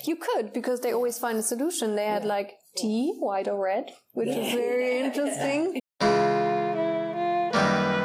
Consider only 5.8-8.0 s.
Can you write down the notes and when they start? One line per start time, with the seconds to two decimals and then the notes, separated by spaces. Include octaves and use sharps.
6.01 C#3 E3 G#3 F4
6.77 E4
7.16 F4
7.53 F#2 D#3 G3 A#3 B4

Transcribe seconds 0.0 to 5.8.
You could, because they always find a solution. They had like tea, white or red, which is very interesting.